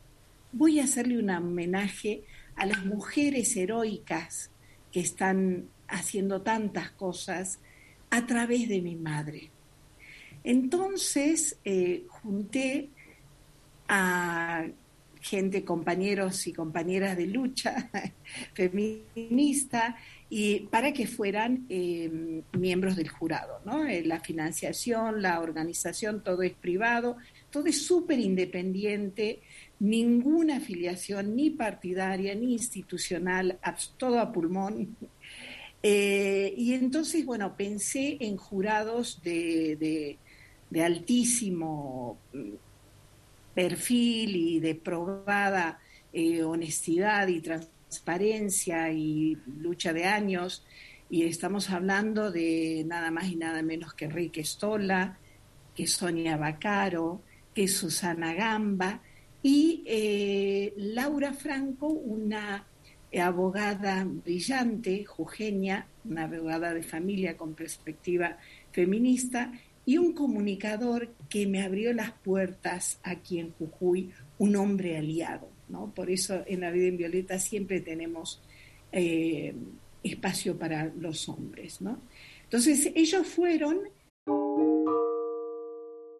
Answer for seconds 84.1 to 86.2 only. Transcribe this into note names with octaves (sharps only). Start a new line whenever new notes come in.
D4 G#4 D5 G#5 B5
D#4 A#4 F5
A#4 F5 B5 D6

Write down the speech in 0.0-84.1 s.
voy a hacerle un homenaje a las mujeres heroicas que están haciendo tantas cosas a través de mi madre. Entonces eh, junté a gente, compañeros y compañeras de lucha feminista, y para que fueran eh, miembros del jurado. ¿no? Eh, la financiación, la organización, todo es privado, todo es súper independiente, ninguna afiliación ni partidaria ni institucional, todo a pulmón. Eh, y entonces, bueno, pensé en jurados de, de altísimo mm, perfil y de probada honestidad y transparencia y lucha de años, y estamos hablando de nada más y nada menos que Enrique Stola, que Sonia Bacaro, que Susana Gamba y eh, Laura Franco, una abogada brillante, jujeña, una abogada de familia con perspectiva feminista y un comunicador que me abrió las puertas aquí en Jujuy, un hombre aliado. ¿no? Por eso en la vida en Violeta siempre tenemos eh, espacio para los hombres. ¿no? Entonces ellos fueron